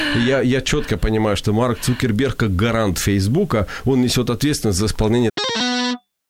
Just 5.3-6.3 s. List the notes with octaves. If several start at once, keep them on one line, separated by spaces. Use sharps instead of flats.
G#4
C5
A#4
A3
B3